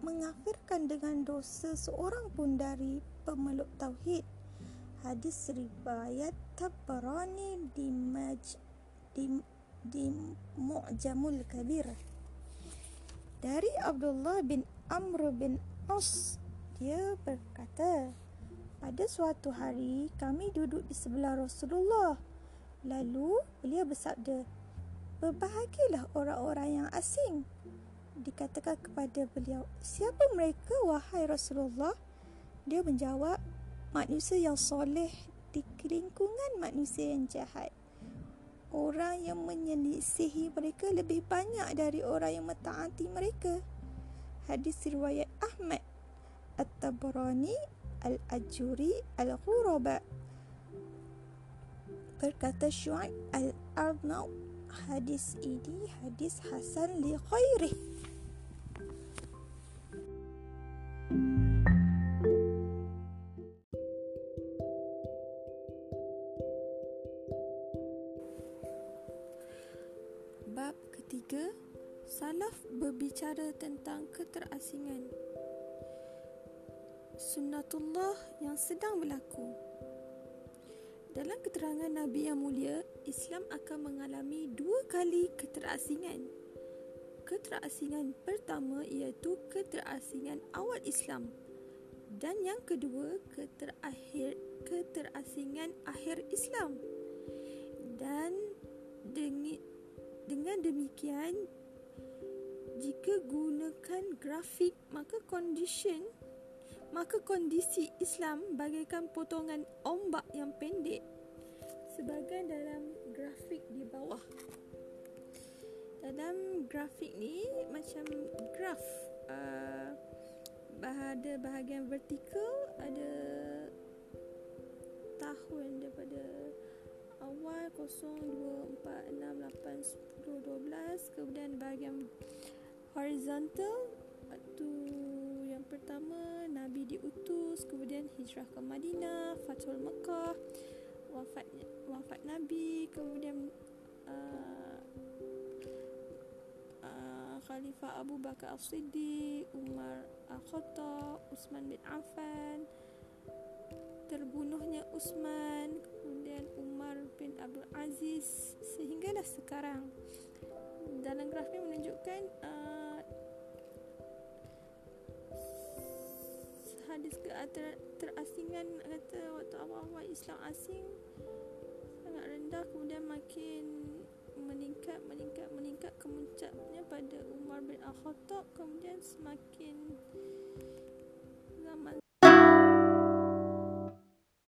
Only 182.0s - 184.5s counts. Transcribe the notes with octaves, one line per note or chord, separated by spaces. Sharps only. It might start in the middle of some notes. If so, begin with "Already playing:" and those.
G2 E4 F#4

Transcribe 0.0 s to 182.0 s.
mengafirkan dengan dosa seorang pun dari pemeluk tauhid hadis riwayat Tabarani di Maj di di Mu'jamul Kabir dari Abdullah bin Amr bin As dia berkata pada suatu hari kami duduk di sebelah Rasulullah. Lalu beliau bersabda berbahagialah orang-orang yang asing. Dikatakan kepada beliau siapa mereka wahai Rasulullah? Dia menjawab manusia yang soleh di lingkungan manusia yang jahat. Orang yang menyelisihi mereka lebih banyak dari orang yang mentaati mereka. Hadis riwayat Ahmad At-Tabarani Al-Ajuri Al-Ghuraba Berkata Syu'aib Al-Arnaud Hadis ini hadis Hasan li khairih Sunnatullah yang sedang berlaku. Dalam keterangan Nabi yang mulia Islam akan mengalami dua kali keterasingan. Keterasingan pertama iaitu keterasingan awal Islam Dan yang kedua keterakhir keterasingan akhir Islam. Dan dengan dengan demikian, jika gunakan grafik, maka condition maka kondisi Islam bagaikan potongan ombak yang pendek sebagai dalam grafik di bawah. Dalam grafik ni macam graf uh, ada bahagian vertikal ada tahun daripada awal 0 2 4 6 8 10 12 kemudian bahagian horizontal waktu yang pertama Nabi diutus kemudian hijrah ke Madinah Fathul Mekah wafat wafat Nabi kemudian uh, uh, Khalifah Abu Bakar As-Siddiq Umar Al-Khattab Utsman bin Affan terbunuhnya Utsman kemudian Umar bin Abdul Aziz sehinggalah sekarang. Dalam graf ini menunjukkan uh, hadis ke ter, terasingan kata waktu awal-awal Islam asing sangat rendah kemudian makin meningkat meningkat meningkat kemuncaknya pada Umar bin Al-Khattab kemudian semakin zaman